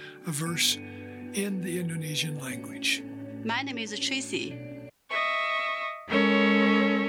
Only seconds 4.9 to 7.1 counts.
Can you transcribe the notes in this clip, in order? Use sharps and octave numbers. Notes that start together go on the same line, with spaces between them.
D#5 E5 C#6
G#3 C#4 A4 A#4 C#5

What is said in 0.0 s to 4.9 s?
a verse in the Indonesian language. My name is Tracy.